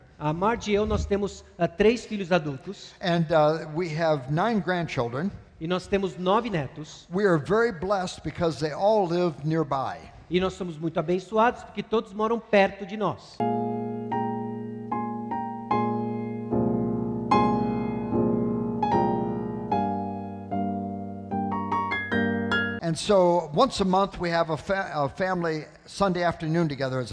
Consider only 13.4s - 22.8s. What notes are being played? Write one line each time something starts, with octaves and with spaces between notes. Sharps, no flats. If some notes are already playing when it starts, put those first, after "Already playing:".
Already playing: A#2 G#3 F5 G#5
A#2 G#3 G5 A#5
A#2 G#3 G#5 C6
G5 A#5
A#2 G#3 G#5 C6
C2 A#2 F3 G#3
C2 A#2 F3 G#3 G#5 C6
C2 A#2 F3 G#3
G#5
C2 A#2 F3 G#3 G5 A#5
G2 G3 A#3 F5 G#5
G2 G3 A#3 F5
G2 G3 A#3 G5
A#5 C#6
A#5 C#6
G#6 C7
G2 G3 A#3 G6 A#6
F6 G#6